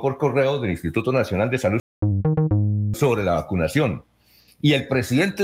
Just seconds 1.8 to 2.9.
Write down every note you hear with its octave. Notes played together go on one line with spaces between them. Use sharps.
G#2
G2
D#3
D#3
G#2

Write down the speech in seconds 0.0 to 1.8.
por correo del Instituto Nacional de Salud